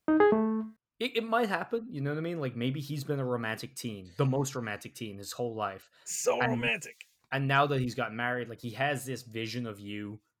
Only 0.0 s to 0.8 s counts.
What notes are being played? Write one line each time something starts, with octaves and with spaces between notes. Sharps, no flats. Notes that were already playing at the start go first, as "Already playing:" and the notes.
D#4
G#4
A3